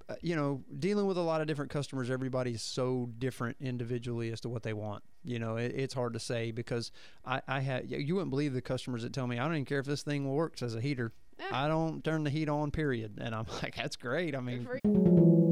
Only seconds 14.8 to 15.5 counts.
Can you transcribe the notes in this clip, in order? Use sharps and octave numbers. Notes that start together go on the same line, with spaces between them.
G#3
F#3
F3
E3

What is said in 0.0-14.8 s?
uh, you know, dealing with a lot of different customers, everybody's so different individually as to what they want. You know, it, it's hard to say because I, I had you wouldn't believe the customers that tell me I don't even care if this thing works as a heater. I don't turn the heat on, period. And I'm like, that's great. I mean,